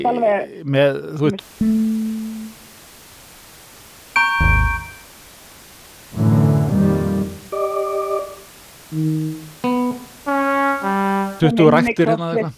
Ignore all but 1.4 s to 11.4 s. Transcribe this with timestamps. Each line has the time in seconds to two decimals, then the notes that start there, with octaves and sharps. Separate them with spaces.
1.61 A3
4.16 A#5 C#6 G6 D7
4.40 G#1 D#2
6.14 F#2 A2 D3 E3
6.70 F2 A#2 D#3 G3
7.52 G4 D5 D#5 D6
8.92 D#3
9.64 B3
10.27 C#4
10.83 G3